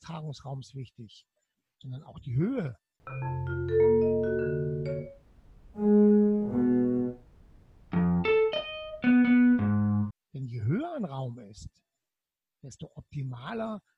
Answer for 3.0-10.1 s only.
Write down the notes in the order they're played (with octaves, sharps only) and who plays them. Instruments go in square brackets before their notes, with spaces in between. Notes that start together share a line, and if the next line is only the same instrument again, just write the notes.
[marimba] C3
F2
F4
A4
A#3
D#5
F#4
D3
C#5
[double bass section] G#3
B2
[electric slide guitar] F2
A4
D#5
B3
B3
G#2